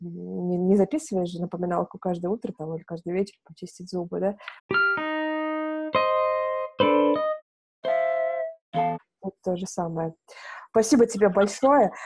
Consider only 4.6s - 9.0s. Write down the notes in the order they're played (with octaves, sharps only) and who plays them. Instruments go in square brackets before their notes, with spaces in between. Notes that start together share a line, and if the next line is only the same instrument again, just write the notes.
[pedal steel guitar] G4 F6
D#4
C5 D#5
D4 A4 B4 C5
D#5
[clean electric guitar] C5 F5 [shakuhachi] E5
[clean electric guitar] E2 A4 A5 [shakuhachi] F5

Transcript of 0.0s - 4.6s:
Не, не записываешь же напоминалку каждое утро там, или каждый вечер почистить зубы, да,